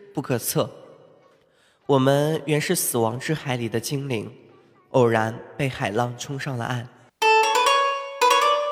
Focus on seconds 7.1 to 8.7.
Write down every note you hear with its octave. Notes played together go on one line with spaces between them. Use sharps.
A4
C#5
B4
C#5
B4
C#5
D5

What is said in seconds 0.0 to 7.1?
不可测。我们原是死亡之海里的精灵，偶然被海浪冲上了岸，